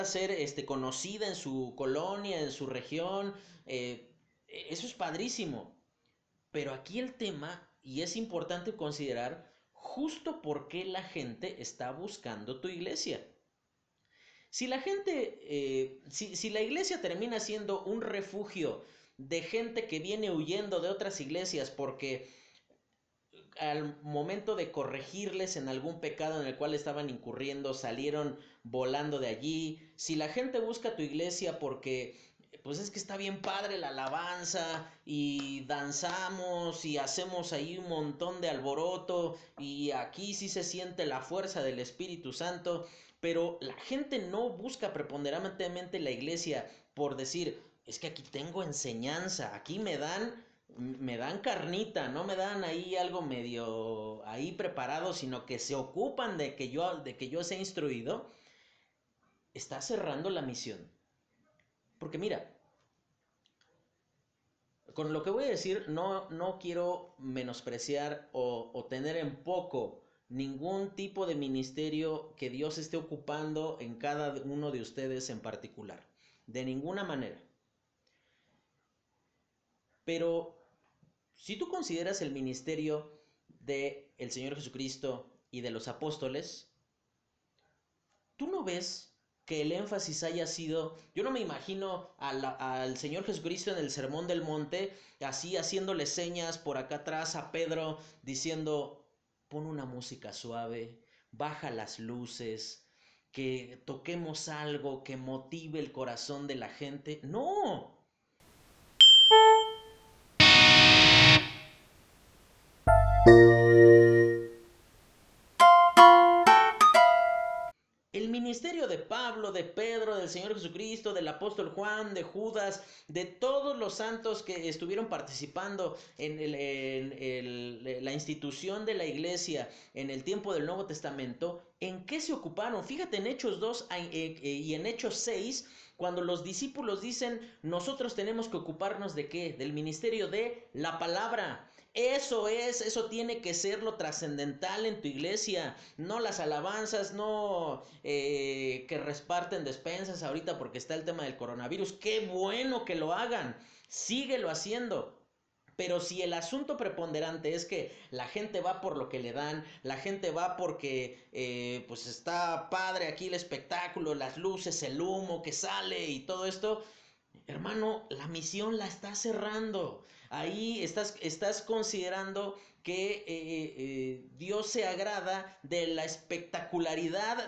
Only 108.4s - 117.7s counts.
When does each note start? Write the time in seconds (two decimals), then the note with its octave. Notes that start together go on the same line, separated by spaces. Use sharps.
109.01 G7
109.32 A4
110.40 D#4 F#4
112.87 G1 E5 F5 A5
113.26 A#2 F4 A#4 D5 A#6
115.60 F5 C6
115.97 F4 B5 C#6
116.46 F#4 A4 G5
116.81 D#6
116.94 E5 F5 B5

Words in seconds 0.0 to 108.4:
ser este, conocida en su colonia, en su región, eh, eso es padrísimo. Pero aquí el tema, y es importante considerar, justo por qué la gente está buscando tu iglesia. Si la gente, eh, si, si la iglesia termina siendo un refugio de gente que viene huyendo de otras iglesias porque al momento de corregirles en algún pecado en el cual estaban incurriendo, salieron volando de allí. Si la gente busca tu iglesia porque pues es que está bien padre la alabanza y danzamos y hacemos ahí un montón de alboroto y aquí sí se siente la fuerza del Espíritu Santo, pero la gente no busca preponderantemente la iglesia por decir, es que aquí tengo enseñanza, aquí me dan me dan carnita, no me dan ahí algo medio ahí preparado, sino que se ocupan de que yo de que yo sea instruido, está cerrando la misión. Porque mira, con lo que voy a decir, no, no quiero menospreciar o, tener en poco ningún tipo de ministerio que Dios esté ocupando en cada uno de ustedes en particular. De ninguna manera. Pero si tú consideras el ministerio de el Señor Jesucristo y de los apóstoles, tú no ves que el énfasis haya sido, yo no me imagino al Señor Jesucristo en el Sermón del Monte, así haciéndole señas por acá atrás a Pedro, diciendo, pon una música suave, baja las luces, que toquemos algo que motive el corazón de la gente. No,